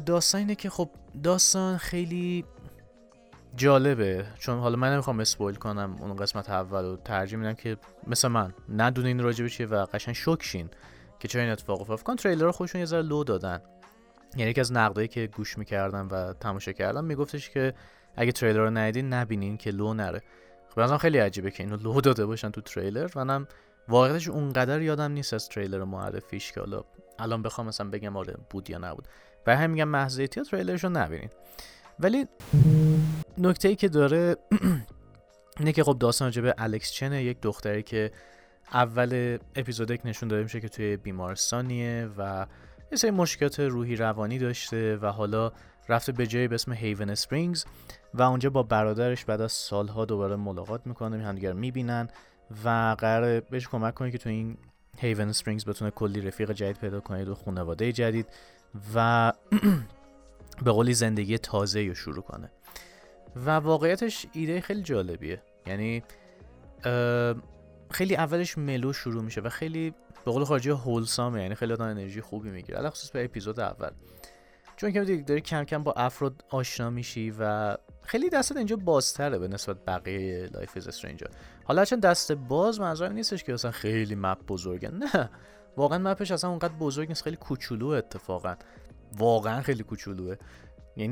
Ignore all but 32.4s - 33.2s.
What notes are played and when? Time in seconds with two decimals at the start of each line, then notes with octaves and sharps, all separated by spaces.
32.53 D3
32.59 B2
32.65 D#3